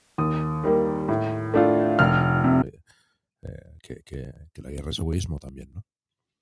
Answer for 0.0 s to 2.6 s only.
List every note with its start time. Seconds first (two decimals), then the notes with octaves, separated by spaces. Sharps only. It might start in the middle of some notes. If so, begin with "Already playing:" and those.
0.18 D#2 D#6
0.64 D#3 G3 A#3
1.08 A2
1.54 A3 D4 F4
1.99 F1 F6
2.44 C3